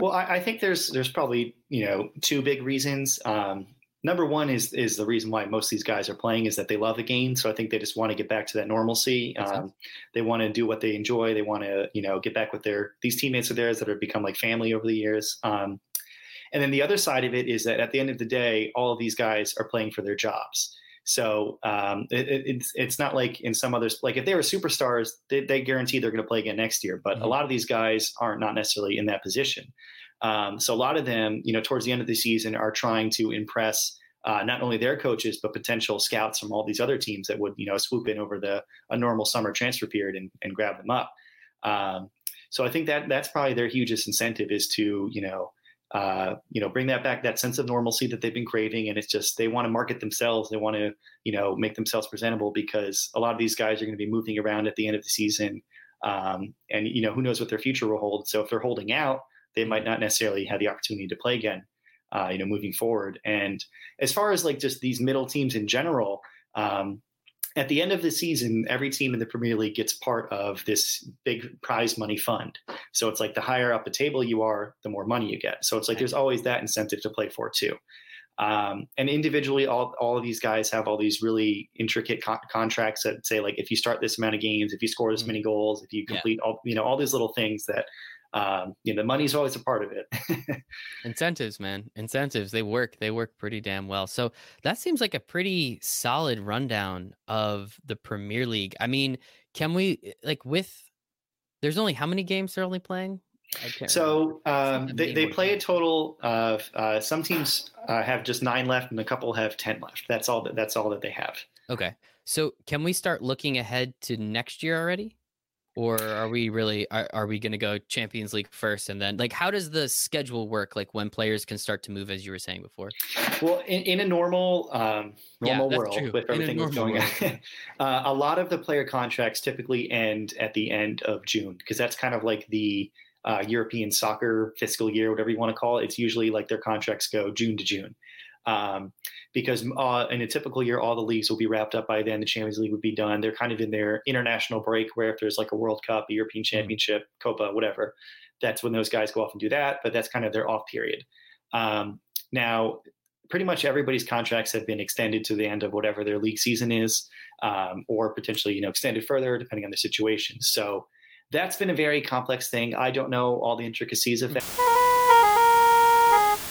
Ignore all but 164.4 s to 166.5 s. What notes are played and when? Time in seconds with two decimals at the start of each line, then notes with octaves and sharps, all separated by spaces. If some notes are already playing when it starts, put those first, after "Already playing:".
164.58 B4
164.66 A#4
164.75 B4
165.09 A#4
165.23 G#4
165.36 A#4
166.12 G#4